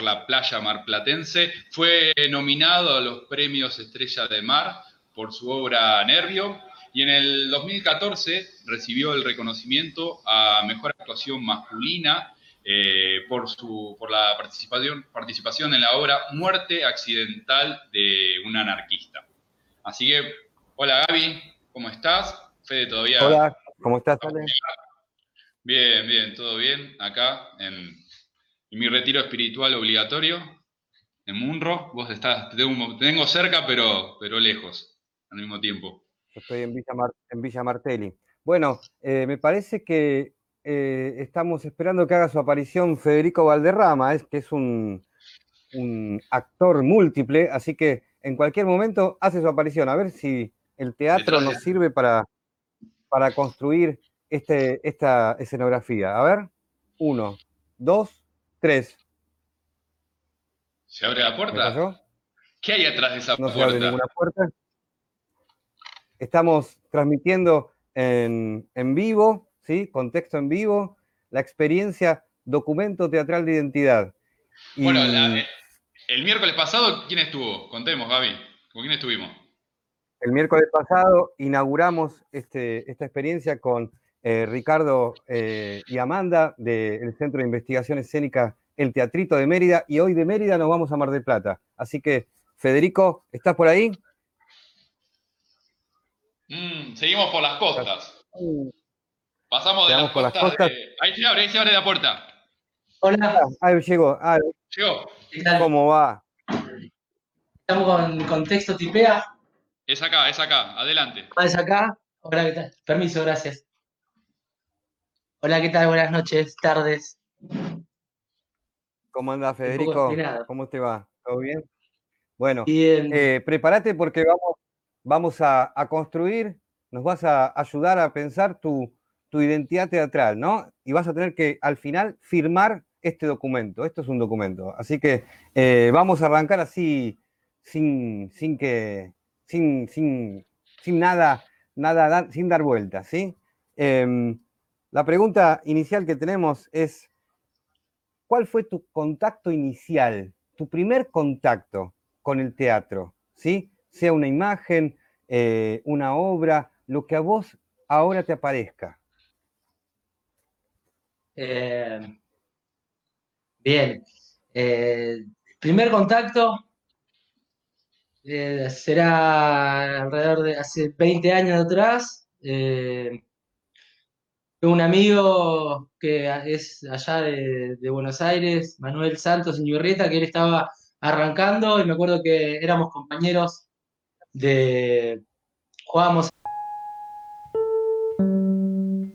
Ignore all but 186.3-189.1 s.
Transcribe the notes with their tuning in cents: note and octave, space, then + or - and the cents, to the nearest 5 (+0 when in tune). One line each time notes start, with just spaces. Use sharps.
G#5 +5
A4 +15
G3 -35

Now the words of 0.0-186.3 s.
la playa marplatense, fue nominado a los premios Estrella de Mar por su obra Nervio y en el 2014 recibió el reconocimiento a Mejor Actuación Masculina eh, por, su, por la participación, participación en la obra Muerte Accidental de un anarquista. Así que, hola Gaby, ¿cómo estás? Fede, todavía... Hola, ¿cómo estás, Ale? Bien, bien, todo bien, acá en, en mi retiro espiritual obligatorio, en Munro. Vos estás, te tengo, te tengo cerca, pero, pero lejos al mismo tiempo. Estoy en Villa, Mar- en Villa Martelli. Bueno, eh, me parece que eh, estamos esperando que haga su aparición Federico Valderrama, es, que es un, un actor múltiple, así que en cualquier momento hace su aparición. A ver si el teatro nos sirve para, para construir este, esta escenografía. A ver, uno, dos, tres. ¿Se abre la ¿Me puerta? ¿Qué hay atrás de esa No se abre ninguna puerta. Estamos transmitiendo en, en vivo, ¿sí? Contexto en vivo, la experiencia Documento Teatral de Identidad. Y Bueno, la- el miércoles pasado, ¿quién estuvo? Contemos, Gaby. ¿Con quién estuvimos? el miércoles pasado inauguramos este, esta experiencia con eh, Ricardo eh, y Amanda del Centro de Investigación Escénica El Teatrito de Mérida y hoy de Mérida nos vamos a Mar del Plata. Así que, Federico, ¿estás por ahí? Mm, seguimos por las costas. Pasamos de las por las costas. de- Ahí se abre, ahí se abre la puerta. Hola, Ahí llegó. Ah, Llegó. ¿qué tal? ¿Cómo va? Estamos con contexto tipea. Es acá, es acá. Adelante. Ah, es acá. Hola, ¿qué tal? Permiso, gracias. Hola, ¿qué tal? Buenas noches, tardes. ¿Cómo anda, Federico? ¿Cómo te va? ¿Todo bien? Bueno, Bien. eh, prepárate porque vamos, vamos a, construir, nos vas a ayudar a pensar tu, tu identidad teatral, ¿no? Y vas a tener que al final firmar este documento. Esto es un documento. Así que eh, vamos a arrancar así, sin, sin que, sin, sin, sin nada, nada, da- sin dar vueltas, ¿sí? Em, la pregunta inicial que tenemos es, ¿cuál fue tu contacto inicial, tu primer contacto con el teatro? ¿Sí? Sea una imagen, eh, una obra, lo que a vos ahora te aparezca. Eh, bien. Eh, primer contacto será alrededor de hace 20 años atrás. Un amigo que es allá de, de Buenos Aires, Manuel Santos Iñurrieta, que él estaba arrancando y me acuerdo que éramos compañeros de, jugábamos